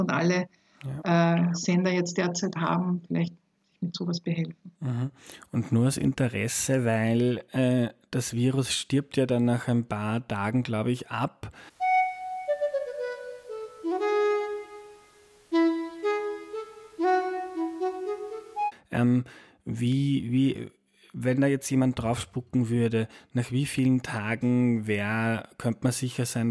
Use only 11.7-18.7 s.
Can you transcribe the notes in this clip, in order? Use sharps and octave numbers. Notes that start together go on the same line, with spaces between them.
F#5
D5
D5
C#5
B4
B4
A4
E4
F#4
G#4
E4
G#4
A4
E4
F#4
E4
F#4
G#4
A4
G#5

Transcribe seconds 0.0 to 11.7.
und alle ja. äh, Sender jetzt derzeit haben, vielleicht mit sowas behelfen. Mhm. Und nur aus Interesse, weil äh, das Virus stirbt ja dann nach ein paar Tagen, glaube ich, ab.